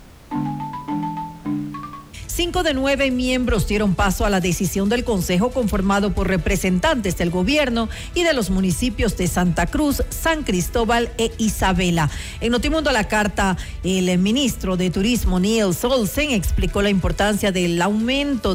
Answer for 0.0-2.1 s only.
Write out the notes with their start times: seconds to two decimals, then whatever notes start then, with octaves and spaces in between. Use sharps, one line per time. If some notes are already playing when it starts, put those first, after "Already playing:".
0.31 D3 G#3 B3 D4 A5
0.45 G#5
0.60 A5
0.73 B5
0.88 E3 G#3 D4 A5
1.03 A5
1.17 A5
1.45 D3 G#3 D4
1.74 C#6
1.83 D6
1.93 C#6